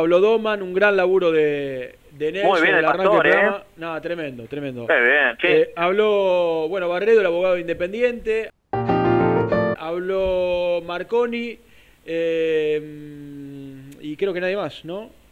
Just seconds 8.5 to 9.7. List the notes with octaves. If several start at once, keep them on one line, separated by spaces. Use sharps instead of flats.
A#2 G4
F3 C4 D#4 G4
A#2 F4
F3 C4 D#4 A4
A2 A#4
F3 A3 D5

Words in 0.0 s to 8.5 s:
Habló Doman, un gran laburo de, de Nelson. Muy bien el arranque pastor, del ¿eh? programa. Nada, tremendo, tremendo. Bien. Eh, habló, bueno, Barredo, el abogado independiente.